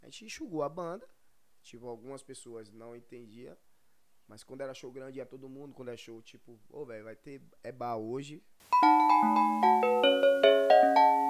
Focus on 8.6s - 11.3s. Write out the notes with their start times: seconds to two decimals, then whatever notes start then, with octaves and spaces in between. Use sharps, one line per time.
8.73 B5
8.82 D#4 F#5 A5
9.00 A5
9.10 G#5 B5
9.23 A3
9.36 G#5 B5
9.63 F#4 F#5 A5
9.83 B4
10.03 C#4 C#5
10.23 C#5
10.43 G#4 C#5 E5
10.70 D#5 F#5
10.83 C#4
10.96 F#5 A5